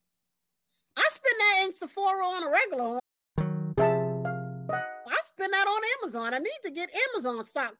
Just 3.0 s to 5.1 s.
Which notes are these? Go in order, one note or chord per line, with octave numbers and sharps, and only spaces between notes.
D#3 F#3
C3 F3 G#4 E5 A5
F5
D#5 F#5